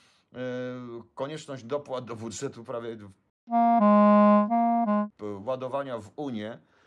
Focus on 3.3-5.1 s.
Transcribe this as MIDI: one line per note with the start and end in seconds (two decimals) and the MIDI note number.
3.50 3.80 58
3.80 4.44 56
4.50 4.85 58
4.86 5.02 56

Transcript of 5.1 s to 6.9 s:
ładowania w Unię,